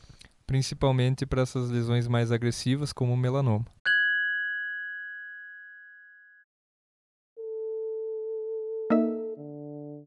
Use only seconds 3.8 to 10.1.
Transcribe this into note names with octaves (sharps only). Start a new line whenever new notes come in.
F#6 G#6 F#7
A4
A#3 D#4 E5
D3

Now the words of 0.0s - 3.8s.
principalmente para essas lesões mais agressivas, como o melanoma.